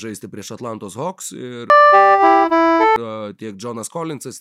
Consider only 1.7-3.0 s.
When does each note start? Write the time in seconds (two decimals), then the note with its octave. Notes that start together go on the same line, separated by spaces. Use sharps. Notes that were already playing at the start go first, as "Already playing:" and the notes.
Already playing: D5
1.93 G4
2.22 E4
2.51 E4
2.80 A4